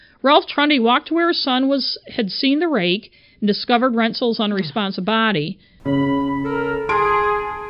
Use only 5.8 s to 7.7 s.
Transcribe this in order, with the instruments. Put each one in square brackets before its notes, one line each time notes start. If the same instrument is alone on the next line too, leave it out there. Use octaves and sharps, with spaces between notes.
[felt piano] C#3 [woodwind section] B5
[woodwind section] A4 A#4
[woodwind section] G#4 [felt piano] A5 C6 D7